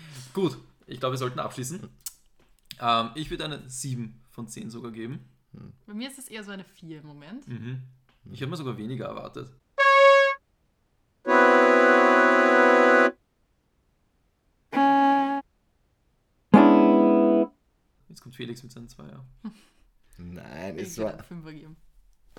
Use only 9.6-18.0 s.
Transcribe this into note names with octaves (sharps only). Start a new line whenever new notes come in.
C#5
B3 C4 E4 F#4 B4 C#5
C#4
G#3 B3 C#4 D4 E4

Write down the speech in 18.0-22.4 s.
Jetzt kommt Felix mit seinen 2, ja. Nein, Ich es würde war. einen 5er geben.